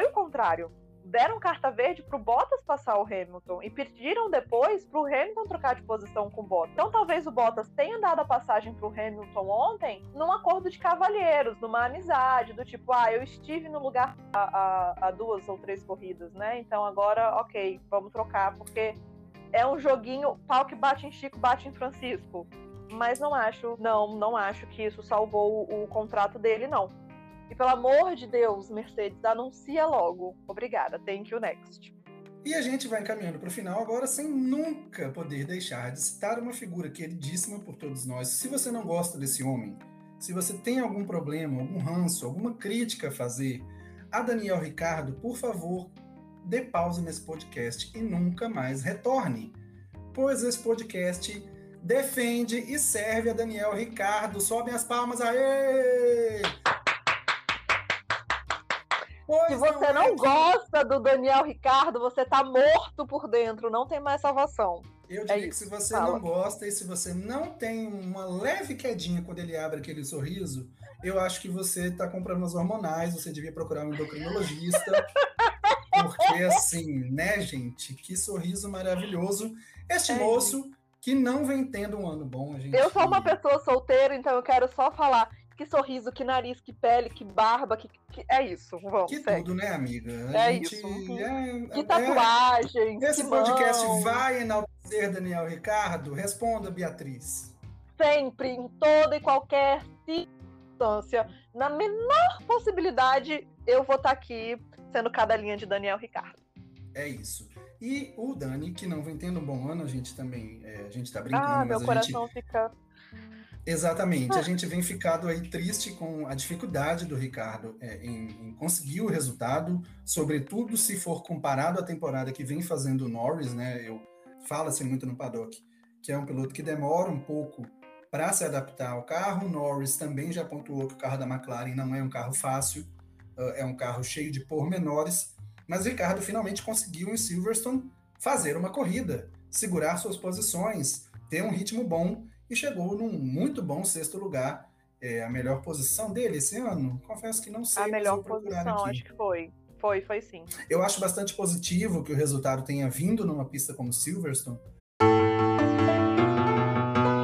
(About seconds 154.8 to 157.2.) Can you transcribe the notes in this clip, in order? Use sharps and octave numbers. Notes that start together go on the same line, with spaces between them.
A2 A4
A2
A2
A2 D4
A2
E4
A2
B2 F4
B2
A4
B2
B2
B2
B4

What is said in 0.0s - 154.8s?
o contrário deram carta verde pro Bottas passar o Hamilton e pediram depois pro Hamilton trocar de posição com o Bottas. Então talvez o Bottas tenha dado a passagem pro Hamilton ontem num acordo de cavalheiros, numa amizade, do tipo, ah, eu estive no lugar há, duas ou três corridas, né? Então agora, ok, vamos trocar, porque é um joguinho, pau que bate em Chico, bate em Francisco. Mas não acho, não, não acho que isso salvou o, o contrato dele, não. E pelo amor de Deus, Mercedes, anuncia logo. Obrigada. Thank you next. E a gente vai encaminhando para o final agora sem nunca poder deixar de citar uma figura queridíssima por todos nós. Se você não gosta desse homem, se você tem algum problema, algum ranço, alguma crítica a fazer a Daniel Ricardo, por favor, dê pausa nesse podcast e nunca mais retorne. Pois esse podcast defende e serve a Daniel Ricardo. Sobem as palmas, aê! Pois Se você não, é gosta do Daniel Ricardo, você tá morto por dentro, não tem mais salvação. Eu diria é que se você Fala. não gosta e se você não tem uma leve quedinha quando ele abre aquele sorriso, eu acho que você tá com problemas hormonais, você devia procurar um endocrinologista. porque assim, né, gente? Que sorriso maravilhoso. Este é moço isso. Que não vem tendo um ano bom, gente. Eu sou uma pessoa solteira, então eu quero só falar que sorriso, que nariz, que pele, que barba, que, que é isso. Vamos, que segue. tudo, né, amiga? A é gente, isso. É, que tatuagem. É, esse que podcast mão. vai enaltecer Daniel Ricardo? Responda, Beatriz. Sempre, em toda e qualquer circunstância, na menor possibilidade, eu vou estar aqui sendo cada linha de Daniel Ricardo. É isso. E o Dani, que não vem tendo um bom ano, a gente também, é, a gente tá brincando, ah, mas meu coração gente... fica Exatamente. A gente vem ficado aí triste com a dificuldade do Ricardo é, em, em, conseguir o resultado, sobretudo se for comparado à temporada que vem fazendo o Norris, né? Eu falo-se muito no paddock, que é um piloto que demora um pouco para se adaptar ao carro. O Norris também já pontuou que o carro da McLaren não é um carro fácil, uh, é um carro cheio de pormenores, mas Ricardo finalmente conseguiu em Silverstone fazer uma corrida, segurar suas posições, ter um ritmo bom e chegou num muito bom sexto lugar. É, a melhor posição dele esse ano? Confesso que não sei. A melhor posição, acho que foi. Foi, foi sim. Eu acho bastante positivo que o resultado tenha vindo numa pista como Silverstone,